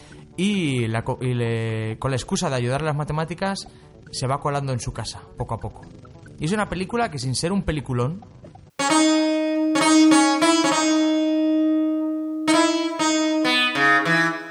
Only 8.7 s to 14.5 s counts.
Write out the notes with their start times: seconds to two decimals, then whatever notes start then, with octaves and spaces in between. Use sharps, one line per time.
8.79 C#4
8.90 D#4
9.75 C#4
9.81 D#4
10.11 C#4
10.42 E4
10.64 C#4
10.71 D#4
12.48 D#4
12.54 E4
12.99 D#4
13.45 B3
13.75 C#3
14.05 E3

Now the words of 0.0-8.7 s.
y, la con la excusa de ayudarle a las matemáticas se va colando en su casa, poco a poco. Y es una película que sin ser un peliculón,